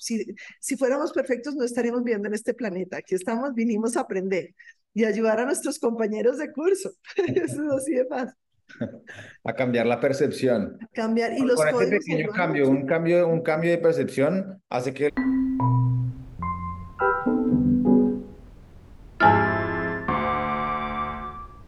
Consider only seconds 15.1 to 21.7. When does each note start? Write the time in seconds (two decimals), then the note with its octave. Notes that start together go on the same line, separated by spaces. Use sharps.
15.17 C4
15.60 B2
16.39 F2 C6
16.99 G4 B4 G5 B5 E6 F6
17.26 B3 C4 D#4 A4
17.51 E2 D3 G3 B3
17.85 G3 B3 C#4 F#4 G#4
19.20 F2 G#2 G#3 E4 G#5 F6 A6
20.08 D2 D6